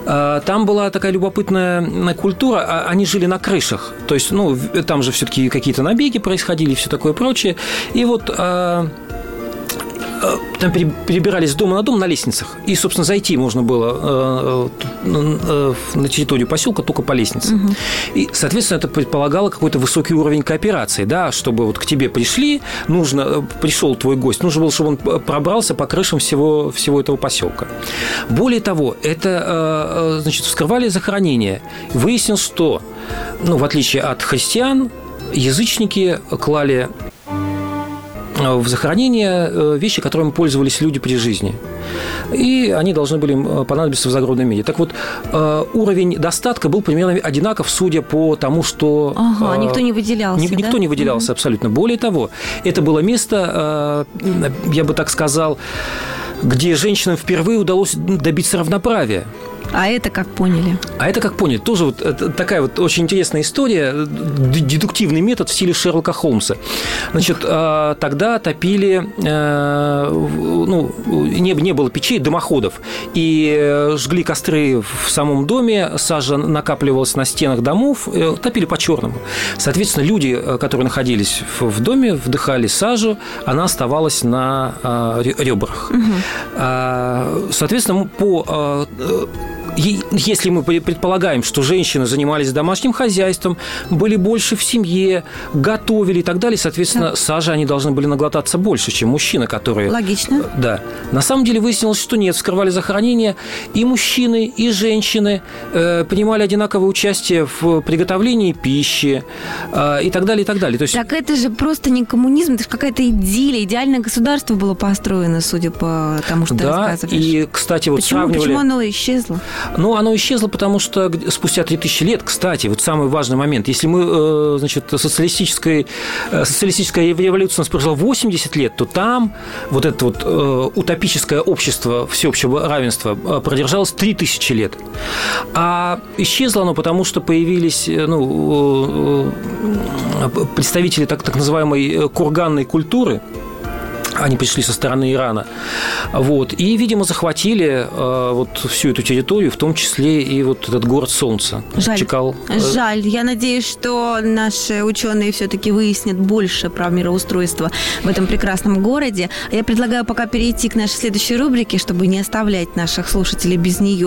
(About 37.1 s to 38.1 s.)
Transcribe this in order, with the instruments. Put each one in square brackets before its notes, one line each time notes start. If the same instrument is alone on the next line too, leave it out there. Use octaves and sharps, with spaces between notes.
[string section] G2 D#3 D4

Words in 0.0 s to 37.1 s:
А, там была такая любопытная культура, они жили на крышах. То есть, ну, там же все-таки какие-то набеги происходили и все такое прочее. И вот Э, там перебирались с дома на дом на лестницах. И, собственно, зайти можно было э, э, на территорию поселка только по лестнице. Угу. И, соответственно, это предполагало какой-то высокий уровень кооперации, да, чтобы вот к тебе пришли, нужно, пришел твой гость, нужно было, чтобы он пробрался по крышам всего, всего этого поселка. Более того, это, значит, вскрывали захоронения. Выяснилось, что, ну, в отличие от христиан, язычники клали